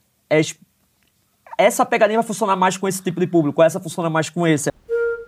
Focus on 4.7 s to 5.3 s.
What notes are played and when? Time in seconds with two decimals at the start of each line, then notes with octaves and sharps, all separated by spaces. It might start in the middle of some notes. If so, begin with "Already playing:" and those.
4.89 A#4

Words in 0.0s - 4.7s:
é... es- Essa pegadinha vai funcionar mais com esse tipo de público, essa funciona mais com esse,